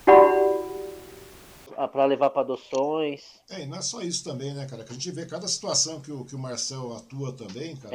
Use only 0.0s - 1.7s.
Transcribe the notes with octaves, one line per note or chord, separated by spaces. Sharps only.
E4 F#4 G4 D5 F#5 B5